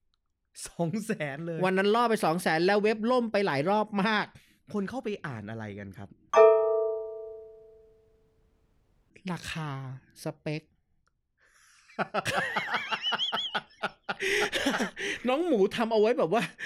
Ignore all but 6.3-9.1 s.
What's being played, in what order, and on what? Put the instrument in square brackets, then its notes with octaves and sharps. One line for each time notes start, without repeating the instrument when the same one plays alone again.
[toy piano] A4 A#4 E5 G#5 A#5 D6